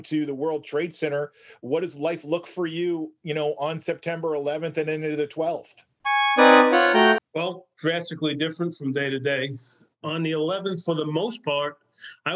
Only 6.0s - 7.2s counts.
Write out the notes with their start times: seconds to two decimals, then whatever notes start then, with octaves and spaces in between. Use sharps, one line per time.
6.06 G#5 C#6
6.38 C4 D#4 B4 D5 G#5 D#6
6.72 F4 C#5 F#5
6.94 A3 F#4 G5 A#5 G6